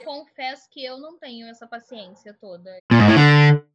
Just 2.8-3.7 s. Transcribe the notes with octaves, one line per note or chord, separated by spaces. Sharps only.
A#2
G#2
A2
D3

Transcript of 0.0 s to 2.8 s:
confesso que eu não tenho essa paciência toda.